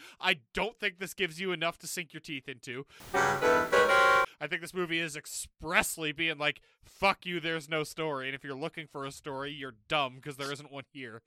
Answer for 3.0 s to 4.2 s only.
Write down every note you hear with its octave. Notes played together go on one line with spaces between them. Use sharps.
G2 C#3 F#3 G3 C#4 G4
E2 G2 D#3 E4 A4 B4
G3 G#3 D#4 A#4 B4 C#5
F#4 G4 A#4 C5 C#5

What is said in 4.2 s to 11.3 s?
I think this movie is expressly being like, "Fuck you, there's no story." And if you're looking for a story, you're dumb because there isn't one here.